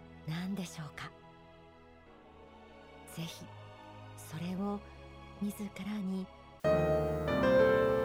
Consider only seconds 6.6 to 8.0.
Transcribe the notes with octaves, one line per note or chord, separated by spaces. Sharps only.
D#2 D3 F3 A3 D#5
C2 A#2 G3 D5
C5
A4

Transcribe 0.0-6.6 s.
何でしょうか？ぜひそれを自らに